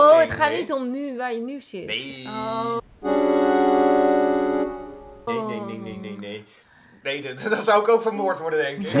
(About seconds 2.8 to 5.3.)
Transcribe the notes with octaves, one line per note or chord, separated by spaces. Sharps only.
G3 C#4 D4 F#4 G#4 F#5